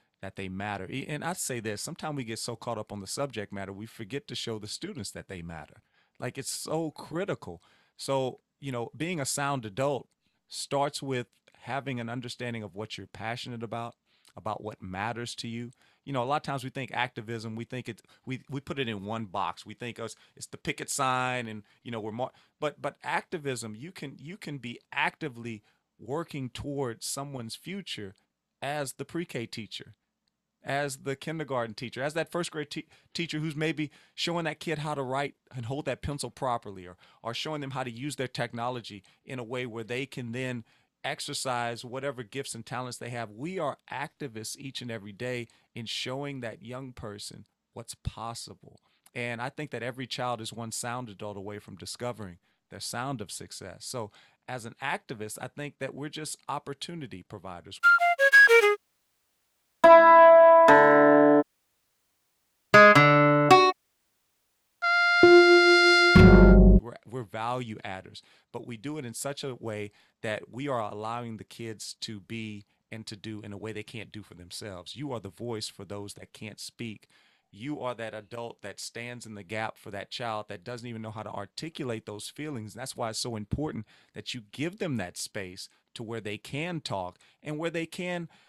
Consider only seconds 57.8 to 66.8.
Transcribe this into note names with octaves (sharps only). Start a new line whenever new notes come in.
F6
F5
C#5
G#6
A#4
G#4
E4
D3
G#3
D3
F#4
F5
F4
G1 F3 F#3 G#3 F#4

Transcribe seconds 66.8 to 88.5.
We're we're value adders, but we do it in such a way that we are allowing the kids to be and to do in a way they can't do for themselves. You are the voice for those that can't speak. You are that adult that stands in the gap for that child that doesn't even know how to articulate those feelings. That's why it's so important that you give them that space to where they can talk and where they can